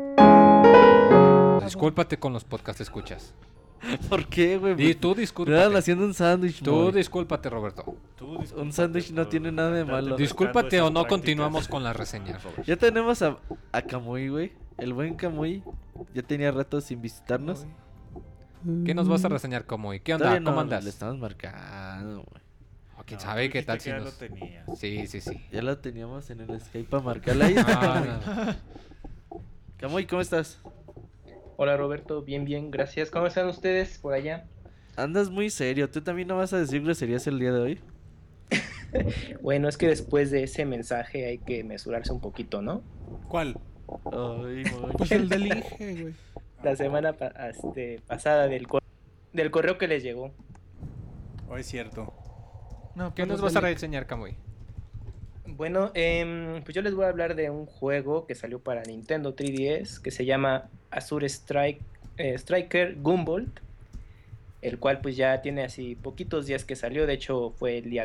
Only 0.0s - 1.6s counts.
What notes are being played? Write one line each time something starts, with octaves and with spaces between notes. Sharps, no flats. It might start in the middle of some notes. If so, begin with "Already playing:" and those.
Already playing: C#4
E3 G#3 C#4 G#5
A#4
B4
A#4
C#3 F#3 C#4 G#4